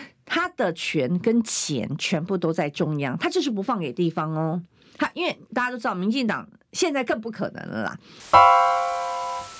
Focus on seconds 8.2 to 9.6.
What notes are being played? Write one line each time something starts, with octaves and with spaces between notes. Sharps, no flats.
C5 F5 G5 B5 C#6 E6